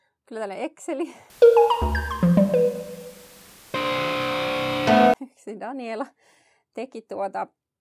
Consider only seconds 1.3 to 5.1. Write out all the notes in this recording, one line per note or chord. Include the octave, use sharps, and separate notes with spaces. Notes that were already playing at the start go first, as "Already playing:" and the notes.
A#4
G#5
A#5
D2
G6
C6
F3
G3
B4
D4 C5
A3 B3